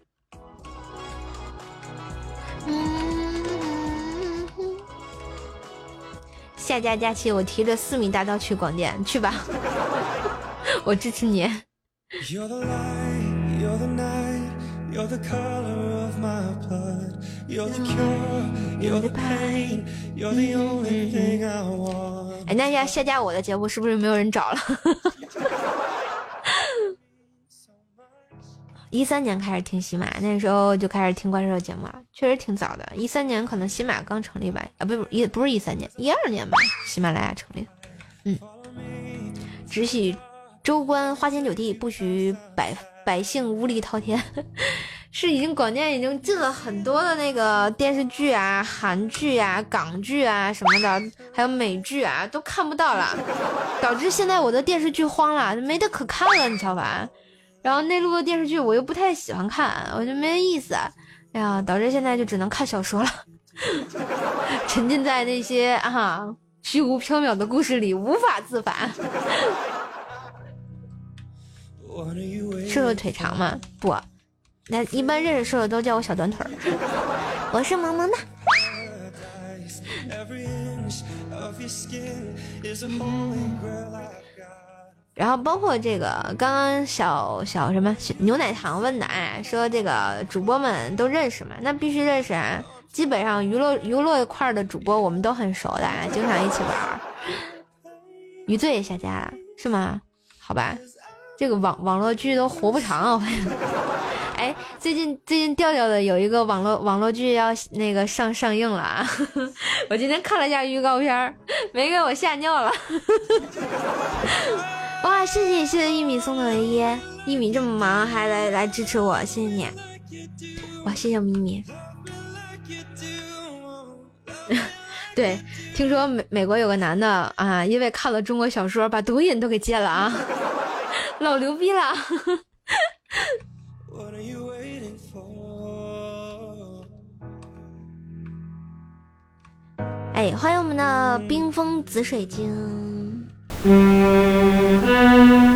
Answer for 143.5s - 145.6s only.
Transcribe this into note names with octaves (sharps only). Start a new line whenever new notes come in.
G3
B3